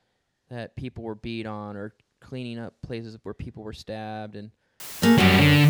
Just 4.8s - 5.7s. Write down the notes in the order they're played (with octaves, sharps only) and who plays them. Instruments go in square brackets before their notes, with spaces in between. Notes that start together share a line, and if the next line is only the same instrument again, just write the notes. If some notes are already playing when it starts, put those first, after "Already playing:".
[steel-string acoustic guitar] A3 A#3 G#4
[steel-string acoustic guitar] F#2 C#4 [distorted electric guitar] G3 F#4
[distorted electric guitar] D3